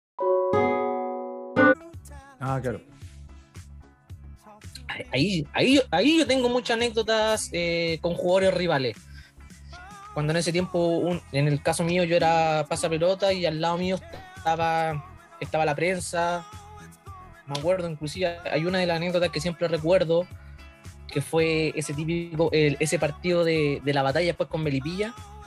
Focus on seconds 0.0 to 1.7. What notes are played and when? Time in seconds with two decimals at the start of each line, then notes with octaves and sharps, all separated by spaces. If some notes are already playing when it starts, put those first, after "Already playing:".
0.19 F#4 C#5 B5
0.53 B3 G#4
1.56 C4 D4 A4 C5 G5 D6